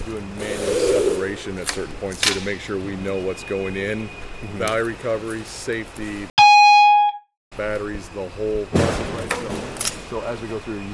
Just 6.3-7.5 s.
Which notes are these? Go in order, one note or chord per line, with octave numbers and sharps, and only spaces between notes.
G#5